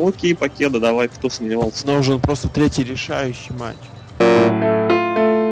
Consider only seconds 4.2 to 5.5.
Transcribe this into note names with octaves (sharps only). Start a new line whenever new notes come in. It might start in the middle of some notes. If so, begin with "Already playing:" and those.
Already playing: A#2 F#3 C#4
A2
A3
F4
A3